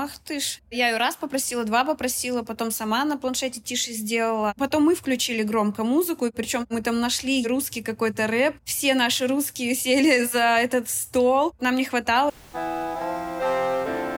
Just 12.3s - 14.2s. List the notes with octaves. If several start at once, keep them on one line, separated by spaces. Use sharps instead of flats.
E3 B3 E4
F3 C4 E4
C3 F3 C4 G4 C5
F2 D3 A3 C4 E4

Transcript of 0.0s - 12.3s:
ах ты ж. Я ее раз попросила, два попросила, потом сама на планшете тише сделала. Потом мы включили громко музыку, и причем мы там нашли русский какой-то рэп. Все наши русские сели за этот стол. Нам не хватало